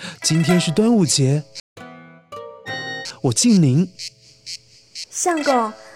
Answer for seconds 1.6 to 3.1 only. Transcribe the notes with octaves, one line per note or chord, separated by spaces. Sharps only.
E3 B3
A#4 D5
A#2 D#3 C4 F#6 A#6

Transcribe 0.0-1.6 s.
今天是端午节，